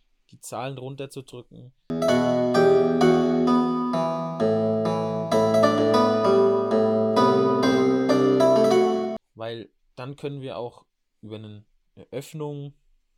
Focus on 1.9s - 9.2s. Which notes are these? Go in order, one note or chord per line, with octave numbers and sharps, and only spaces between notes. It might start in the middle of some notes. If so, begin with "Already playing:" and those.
Already playing: E2
E5
B2 F#4 F#5
E2 G4 G5
E2 F#4 F#5
B3
E3
A2
E3
A2 E4 E5
E5
D4 D5
A2
B3 B4
G3
A2
C2 B3 B4
C2 C4 C5
C2 D4 D5
E4 E5
A3
E5
F#4 F#5